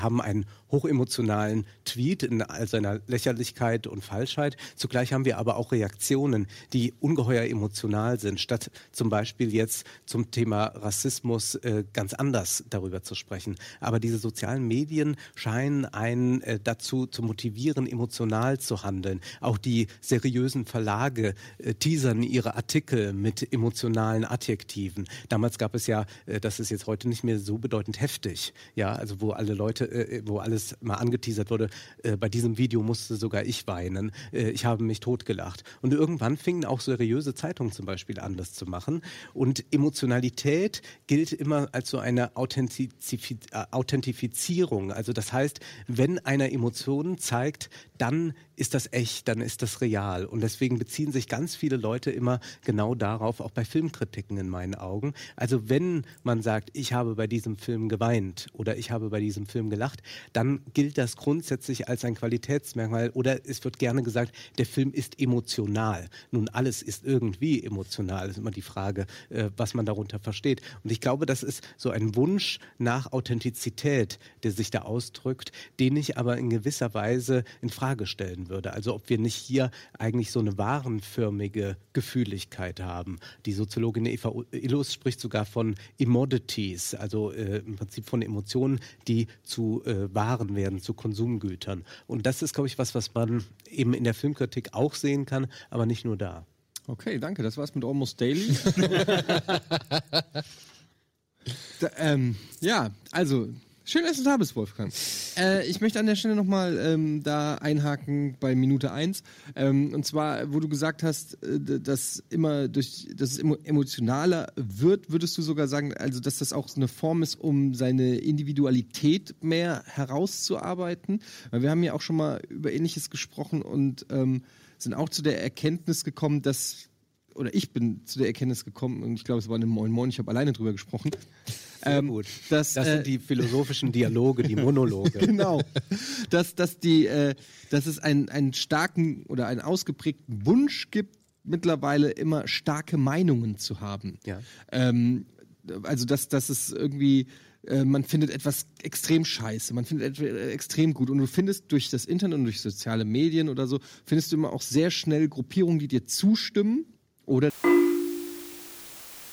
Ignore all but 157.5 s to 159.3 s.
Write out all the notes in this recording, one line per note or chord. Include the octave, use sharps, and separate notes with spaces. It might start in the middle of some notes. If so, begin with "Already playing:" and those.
D4 F4